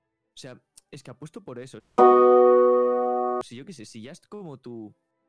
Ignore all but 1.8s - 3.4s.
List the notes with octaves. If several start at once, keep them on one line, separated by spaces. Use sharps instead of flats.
B3 F#4 D#5